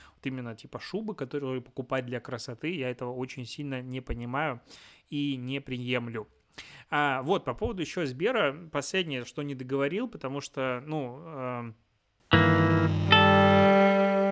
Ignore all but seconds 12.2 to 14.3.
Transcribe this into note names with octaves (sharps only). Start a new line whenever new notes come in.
G2 D#3 E3 A#3
G3 A4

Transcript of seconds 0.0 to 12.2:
вот именно типа шубы, которые покупать для красоты, я этого очень сильно не понимаю и не приемлю. А, вот, по поводу еще Сбера, последнее, что не договорил, потому что, ну, э,